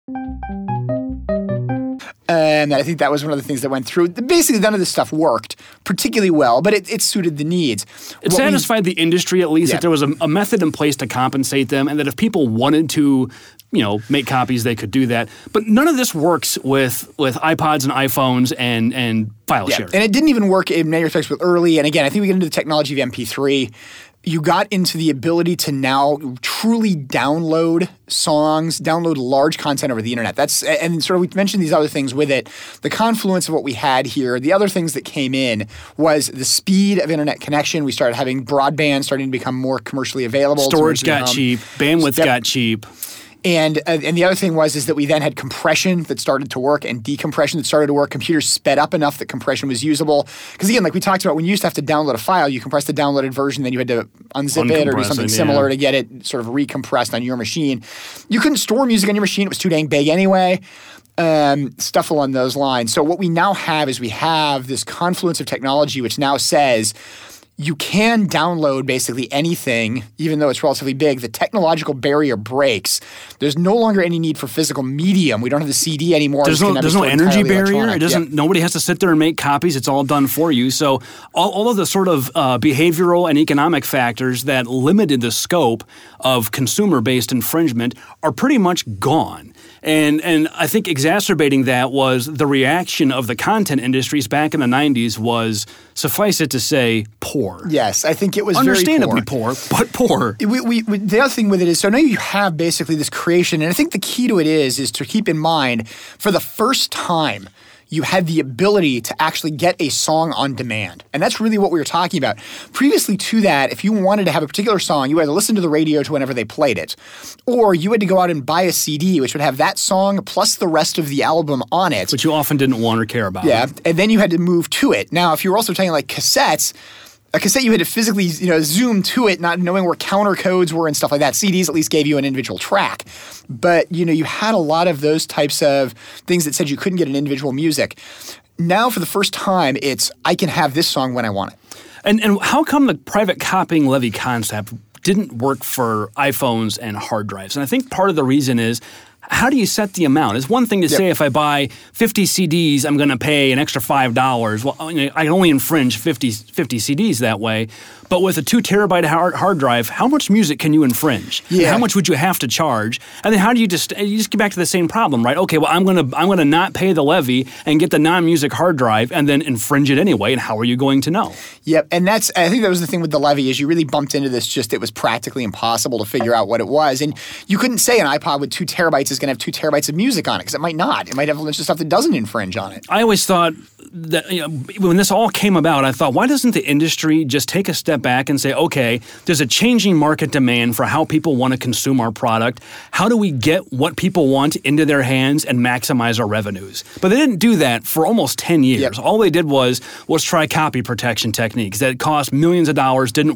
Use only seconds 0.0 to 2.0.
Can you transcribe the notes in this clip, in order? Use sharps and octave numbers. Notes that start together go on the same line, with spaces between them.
C4
G5
B1
G5
G3
B2 G#5
C4 D#5
B1
G3 D#5
B2 D5
C4 G5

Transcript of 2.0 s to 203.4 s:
And I think that was one of the things that went through. Basically, none of this stuff worked particularly well, but it, it suited the needs. It what satisfied we, the industry at least yeah. that there was a, a method in place to compensate them, and that if people wanted to you know make copies they could do that but none of this works with with ipods and iphones and and file yeah. share and it didn't even work in many respects with early and again i think we get into the technology of mp3 you got into the ability to now truly download songs, download large content over the internet. That's and sort of we mentioned these other things with it. The confluence of what we had here, the other things that came in was the speed of internet connection. We started having broadband starting to become more commercially available. Storage got cheap, bandwidth yep. got cheap. And uh, and the other thing was is that we then had compression that started to work and decompression that started to work. Computers sped up enough that compression was usable. Because again, like we talked about, when you used to have to download a file, you compressed the downloaded version, then you had to unzip it or do something similar yeah. to get it sort of recompressed on your machine. You couldn't store music on your machine; it was too dang big anyway. Um, stuff along those lines. So what we now have is we have this confluence of technology, which now says you can download basically anything, even though it's relatively big. The technological barrier breaks. There's no longer any need for physical medium. We don't have the CD anymore. There's no, there's no energy barrier. It doesn't. Yep. Nobody has to sit there and make copies. It's all done for you. So all, all of the sort of uh, behavioral and economic factors that limited the scope of consumer-based infringement are pretty much gone. And and I think exacerbating that was the reaction of the content industries back in the 90s was suffice it to say poor. Yes, I think it was understandably poor. poor. but poor. We, we, we, the other thing with it is so now you have basically this creation and I think the key to it is is to keep in mind for the first time you had the ability to actually get a song on demand. And that's really what we were talking about. Previously to that, if you wanted to have a particular song, you had to listen to the radio to whenever they played it. Or you had to go out and buy a CD, which would have that song plus the rest of the album on it. Which you often didn't want or care about. Yeah. And then you had to move to it. Now, if you were also talking like cassettes, a cassette you had to physically you know zoom to it not knowing where counter codes were and stuff like that. Cds at least gave you an individual track. But you know you had a lot of those types of things that said you couldn't get an individual music. Now for the first time it's i can have this song when i want it. And and how come the private copying levy concept didn't work for iPhones and hard drives. And I think part of the reason is how do you set the amount? It's one thing to yep. say if I buy 50 CDs, I'm going to pay an extra $5. Well, I can only infringe 50, 50 CDs that way. But with a two terabyte hard, hard drive, how much music can you infringe? Yeah. How much would you have to charge? And then how do you just eh, you just get back to the same problem, right? Okay, well I'm gonna I'm gonna not pay the levy and get the non music hard drive and then infringe it anyway. And how are you going to know? Yep, and that's I think that was the thing with the levy is you really bumped into this. Just it was practically impossible to figure out what it was, and you couldn't say an iPod with two terabytes is going to have two terabytes of music on it because it might not. It might have a bunch of stuff that doesn't infringe on it. I always thought that you know, when this all came about, I thought, why doesn't the industry just take a step back and say, okay, there's a changing market demand for how people want to consume our product. How do we get what people want into their hands and maximize our revenues? But they didn't do that for almost 10 years. Yep. All they did was was try copy protection techniques that cost millions of dollars, didn't